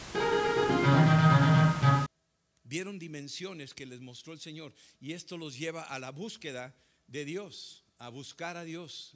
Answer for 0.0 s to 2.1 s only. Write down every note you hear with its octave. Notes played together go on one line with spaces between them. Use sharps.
G#4
A#4
G#4
A#4
G#4
F4
C#3
D#3
D#3
D#3
C#3
D#3
D#3
C#3